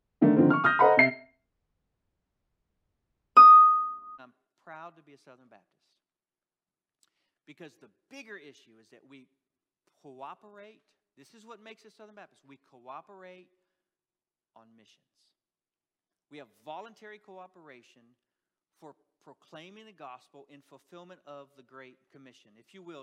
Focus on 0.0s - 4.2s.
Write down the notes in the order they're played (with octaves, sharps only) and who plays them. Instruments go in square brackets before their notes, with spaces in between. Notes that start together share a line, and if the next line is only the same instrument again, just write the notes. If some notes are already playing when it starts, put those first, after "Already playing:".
[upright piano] D3 D#3 A3 D4
D3 D#3 F3 A#3 C4
C#6 F6
D#6 F6 G6 A#6
A4 C5 D#5 F#5 A#5 B5
C3 E5 C7
[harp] D#6